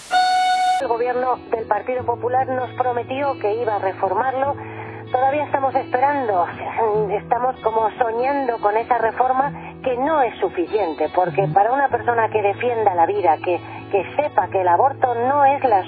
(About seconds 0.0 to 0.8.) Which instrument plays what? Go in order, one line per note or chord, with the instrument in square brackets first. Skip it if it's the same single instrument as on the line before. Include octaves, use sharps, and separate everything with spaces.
[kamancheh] F#5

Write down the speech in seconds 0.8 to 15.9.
el gobierno del Partido Popular nos prometió que iba a reformarlo. Todavía estamos esperando, estamos como soñando con esa reforma que no es suficiente, porque para una persona que defienda la vida, que, que sepa que el aborto no es la